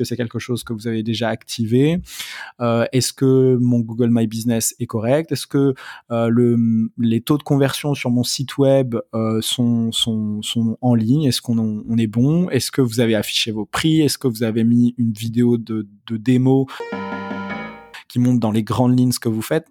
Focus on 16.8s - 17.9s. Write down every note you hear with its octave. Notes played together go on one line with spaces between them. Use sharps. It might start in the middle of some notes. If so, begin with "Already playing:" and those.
Already playing: A#4
G2
G2
G2
A1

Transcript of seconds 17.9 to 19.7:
qui montre dans les grandes lignes ce que vous faites?